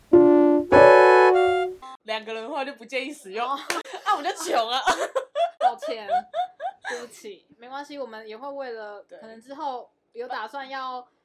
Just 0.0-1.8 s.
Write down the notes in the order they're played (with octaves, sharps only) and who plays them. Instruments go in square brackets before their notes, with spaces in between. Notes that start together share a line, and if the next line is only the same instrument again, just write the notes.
[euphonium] D4 [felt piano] F4
[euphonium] F#4 [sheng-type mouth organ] A4 B4 G#5 [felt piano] C#5 D5
[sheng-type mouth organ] F5